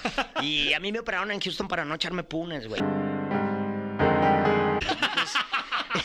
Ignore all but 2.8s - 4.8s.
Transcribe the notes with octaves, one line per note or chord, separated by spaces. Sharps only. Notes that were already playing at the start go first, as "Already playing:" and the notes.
Already playing: G2 D3 G#3 C4
G#2 G3
F2 D3 D#3 G#3 D#4
G3 G4
G#3 G#4